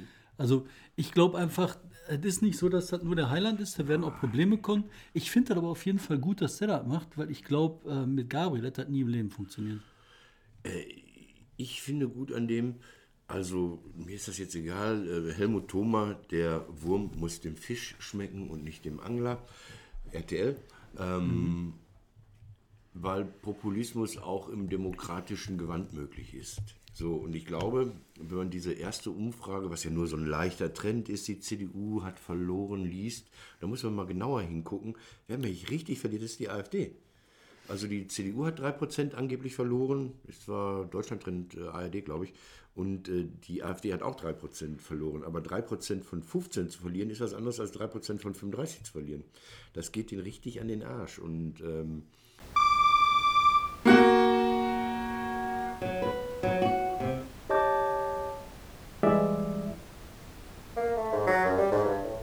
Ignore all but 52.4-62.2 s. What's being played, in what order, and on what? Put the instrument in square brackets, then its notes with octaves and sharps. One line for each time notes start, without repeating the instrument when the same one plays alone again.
[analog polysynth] D6
[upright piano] A#3 F#4 F#5
[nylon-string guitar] F#3
B4
F#3
F#4
C3
[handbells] G4 C#5 D#5 A5 D6 G6
[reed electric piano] E3 G3 G#3 D5 E5
[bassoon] A#3
A3
G#2
F#3
F#2
G3
G#2
G2
A2